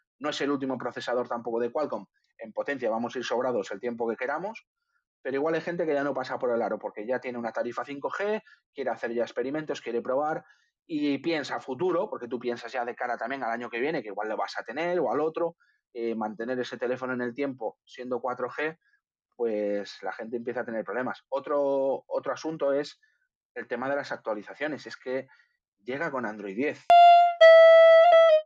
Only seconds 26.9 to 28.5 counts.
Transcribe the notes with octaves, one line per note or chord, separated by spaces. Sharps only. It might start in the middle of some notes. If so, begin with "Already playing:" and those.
Already playing: F5
E5
F5
E5
D#5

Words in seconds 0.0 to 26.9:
no es el último procesador tampoco de Qualcomm, en potencia vamos a ir sobrados el tiempo que queramos, pero igual hay gente que ya no pasa por el aro porque ya tiene una tarifa 5G, quiere hacer ya experimentos, quiere probar y piensa futuro, porque tú piensas ya de cara también al año que viene, que igual lo vas a tener o al otro, eh, mantener ese teléfono en el tiempo siendo 4G, pues la gente empieza a tener problemas. Otro, otro asunto es el tema de las actualizaciones. Es que llega con Android 10.